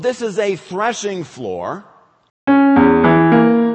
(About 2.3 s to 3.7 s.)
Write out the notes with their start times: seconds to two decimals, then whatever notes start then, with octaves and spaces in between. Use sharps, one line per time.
2.47 C#4
2.76 E2
3.04 E3
3.32 A#3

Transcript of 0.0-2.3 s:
this is a threshing floor